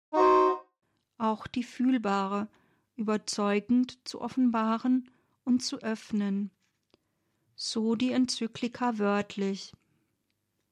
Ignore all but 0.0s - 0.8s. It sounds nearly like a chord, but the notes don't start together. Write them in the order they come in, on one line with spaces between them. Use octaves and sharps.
D#4 F#4 C5